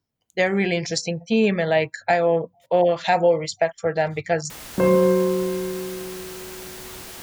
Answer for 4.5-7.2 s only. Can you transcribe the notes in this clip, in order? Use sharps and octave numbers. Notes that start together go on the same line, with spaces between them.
F#3 C5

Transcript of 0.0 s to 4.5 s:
they're really interesting team, and like I all, all have all respect for them because